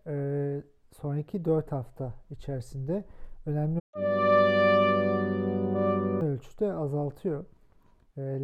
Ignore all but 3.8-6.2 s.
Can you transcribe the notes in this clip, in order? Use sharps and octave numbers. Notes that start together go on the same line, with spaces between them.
G2 F#3 B3 D5
D5